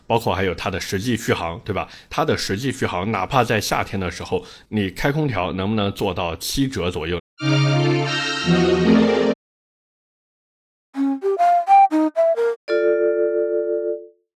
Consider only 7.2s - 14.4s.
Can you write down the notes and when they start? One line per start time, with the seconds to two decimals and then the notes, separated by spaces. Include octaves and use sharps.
7.37 C#3 D#4 D6 F6
7.72 F4 A4
8.02 E6 F6 G6 A#6
8.42 E2 F3 F#4 D#5
8.82 A3 C4 G#4 A#4 D5
10.96 C#4
11.23 G4
11.38 F5
11.68 G5
11.91 D#4
12.16 E5
12.36 A#4
12.68 F4 A4 D5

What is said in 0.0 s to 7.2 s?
包括还有它的实际续航，对吧？它的实际续航，哪怕在夏天的时候，你开空调能不能做到七折左右？